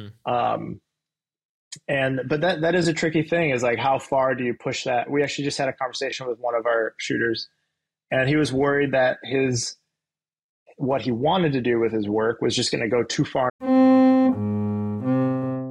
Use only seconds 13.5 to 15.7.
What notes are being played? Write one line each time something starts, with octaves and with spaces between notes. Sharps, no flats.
C4
G#2
C3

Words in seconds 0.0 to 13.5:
Um, and but that that is a tricky thing. Is like how far do you push that? We actually just had a conversation with one of our shooters, and he was worried that his what he wanted to do with his work was just going to go too far